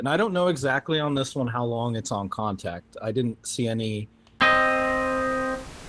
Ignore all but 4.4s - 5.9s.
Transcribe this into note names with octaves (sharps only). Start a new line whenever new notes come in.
C4 D#5